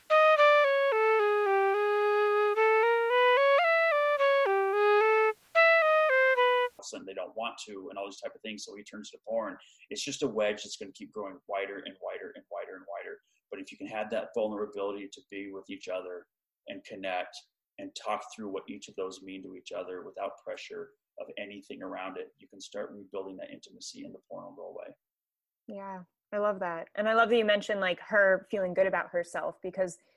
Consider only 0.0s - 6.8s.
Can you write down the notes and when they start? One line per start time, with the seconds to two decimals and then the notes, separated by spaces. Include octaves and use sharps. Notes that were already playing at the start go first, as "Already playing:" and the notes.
0.10 D#5
0.38 D5
0.64 C#5
0.92 A4
1.19 G#4
1.46 G4
1.74 G#4
2.56 A4
2.83 A#4
3.10 B4
3.37 C#5
3.59 F5
3.64 E5
3.92 D5
4.18 C#5
4.46 G4
4.73 G#4
5.01 A4
5.55 E5
5.82 D#5
6.10 C5
6.36 B4